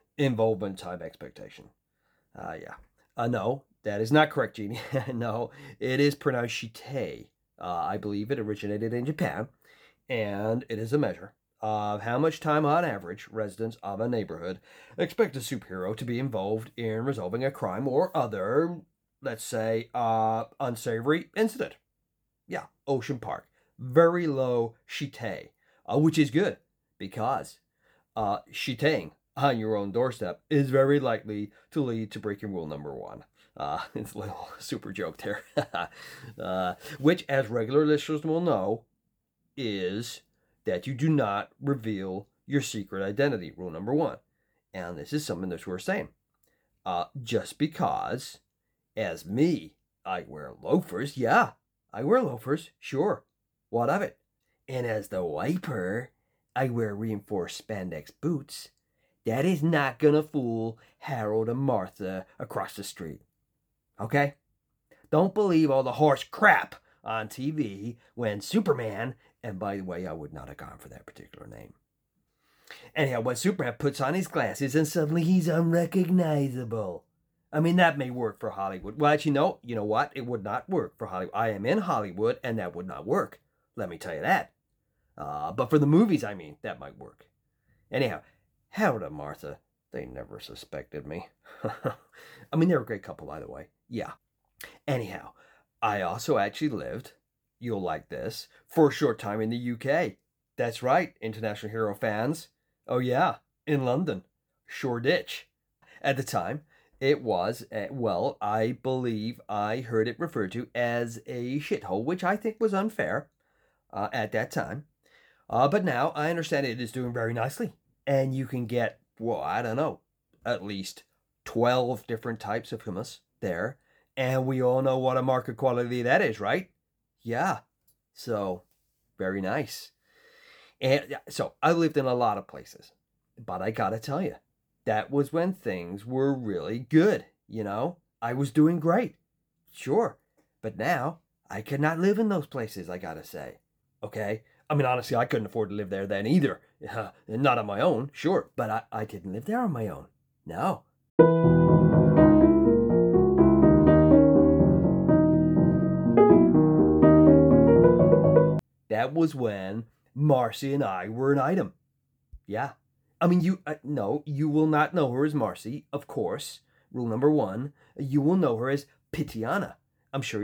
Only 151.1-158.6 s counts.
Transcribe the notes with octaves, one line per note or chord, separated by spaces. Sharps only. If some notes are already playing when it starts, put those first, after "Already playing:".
E3 B4
E1
G#1
G#1
C#2 D#4
C#2 E4
A#2 A#4
A#1 A#4
C#2 F#4
C#2 E4
D#2 D#4
D#2 D#4
D#3 C#4
D#2
F#1
F#1
E1 D#4
E1
F#1
F#1
A#2
G#4
B1 E4
D#3
D#2
D#2 D#4
D#2 C#4
A#2 C#4
A#4
A#1
B4
G#1 C#5
B4
G#1 C#5
B4